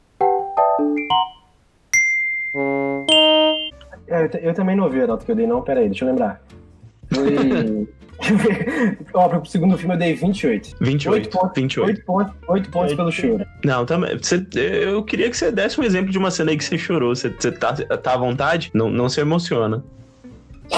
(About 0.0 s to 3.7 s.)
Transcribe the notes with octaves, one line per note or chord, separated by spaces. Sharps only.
G4 B4 F#5 G5 A5
G5
B4 D5 E5 G5 A5 D#6
D4 A4
C7 D7
F#5 A#5 C6 F#7 G7
C7
C#3
D#4 F7 G7